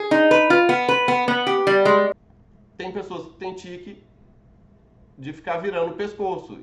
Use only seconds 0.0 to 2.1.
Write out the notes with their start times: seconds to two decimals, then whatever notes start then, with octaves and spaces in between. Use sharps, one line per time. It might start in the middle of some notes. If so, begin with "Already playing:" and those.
Already playing: G#4
0.11 D#4
0.31 B4
0.50 F4
0.69 B3
0.89 B4
1.08 B3
1.28 B3
1.47 G4
1.67 G3
1.85 G#3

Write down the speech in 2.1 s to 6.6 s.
Tem pessoas que têm tique de ficar virando o pescoço.